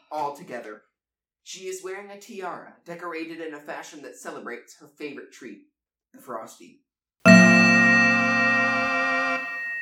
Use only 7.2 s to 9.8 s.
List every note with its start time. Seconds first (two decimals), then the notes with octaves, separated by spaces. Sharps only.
7.26 A#2 F#3 C4 F5 D6 A#6 E7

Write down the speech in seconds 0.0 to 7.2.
altogether. She is wearing a tiara decorated in a fashion that celebrates her favorite treat, the Frosty.